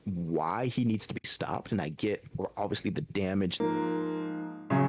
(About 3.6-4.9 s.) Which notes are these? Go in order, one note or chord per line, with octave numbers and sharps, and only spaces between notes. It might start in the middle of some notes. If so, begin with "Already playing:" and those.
Already playing: G#2 F3 A#3
C#3 F#3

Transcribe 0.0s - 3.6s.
why he needs to be stopped, and I get or obviously the damage